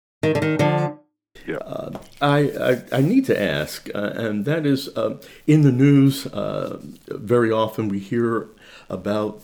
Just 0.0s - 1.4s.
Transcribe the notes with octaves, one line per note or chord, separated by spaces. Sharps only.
D#3
D3
D#3
D3 F3